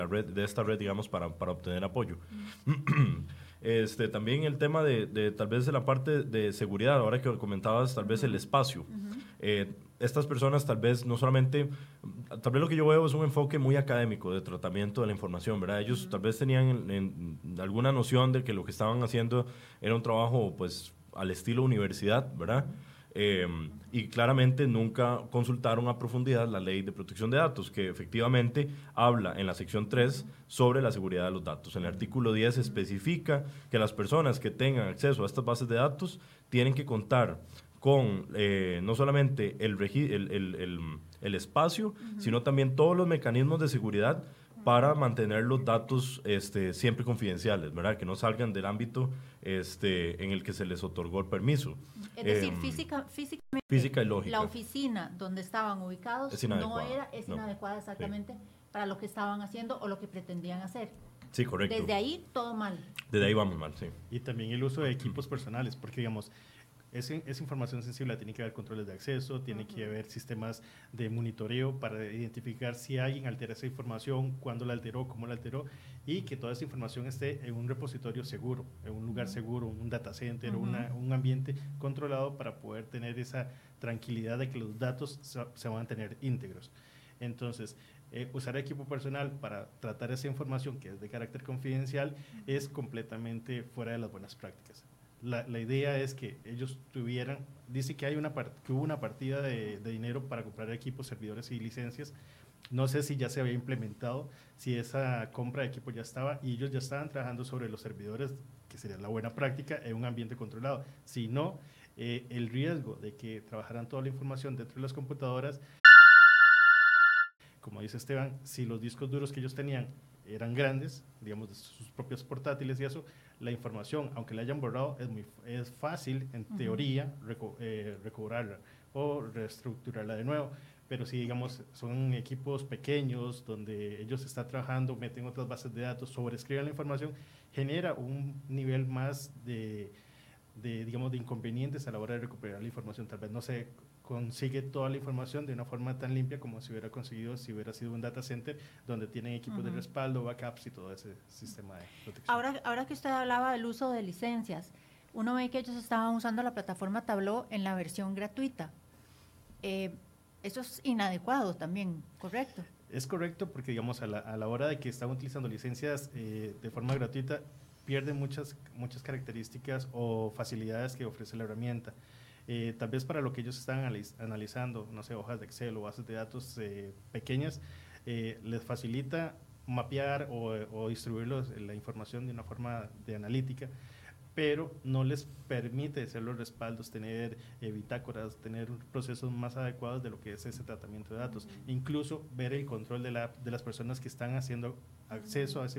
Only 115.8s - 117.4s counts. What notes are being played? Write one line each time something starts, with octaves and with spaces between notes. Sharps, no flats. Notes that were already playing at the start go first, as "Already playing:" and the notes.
F6 F#6 A6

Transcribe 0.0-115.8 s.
la red de esta red digamos para, para obtener apoyo Este, también el tema de, tal vez de la parte de seguridad, ahora que comentabas tal vez el espacio. eh, estas personas tal vez no solamente, tal vez lo que yo veo es un enfoque muy académico de tratamiento de la información, ¿verdad? Ellos tal vez tenían alguna noción de que lo que estaban haciendo era un trabajo pues al estilo universidad, ¿verdad? Eh, y claramente nunca consultaron a profundidad la ley de protección de datos, que efectivamente habla en la sección 3 sobre la seguridad de los datos. En el artículo 10 especifica que las personas que tengan acceso a estas bases de datos tienen que contar con eh, no solamente el, el, espacio, sino también todos los mecanismos de seguridad para mantener los datos este, siempre confidenciales, ¿verdad? Que no salgan del ámbito este, en el que se les otorgó el permiso. Es decir, em, física, físicamente, física y lógica. la oficina donde estaban ubicados no era, es inadecuada exactamente para lo que estaban haciendo o lo que pretendían hacer. Sí, correcto. Desde ahí todo mal. Desde ahí vamos mal, sí. Y también el uso de equipos personales, porque digamos, esa, información sensible tiene que haber controles de acceso, tiene que haber sistemas de monitoreo para identificar si alguien altera esa información, cuándo la alteró, cómo la alteró, y que toda esa información esté en un repositorio seguro, en un lugar seguro, un data center, un ambiente controlado para poder tener esa tranquilidad de que los datos se, van a tener íntegros. Entonces, eh, usar equipo personal para tratar esa información que es de carácter confidencial es completamente fuera de las buenas prácticas la, idea es que ellos tuvieran, dice que, hay una hubo una partida de, dinero para comprar equipos, servidores y licencias. No sé si ya se había implementado, si esa compra de equipo ya estaba y ellos ya estaban trabajando sobre los servidores, que sería la buena práctica, en un ambiente controlado. Si no, eh, el riesgo de que trabajaran toda la información dentro de las computadoras,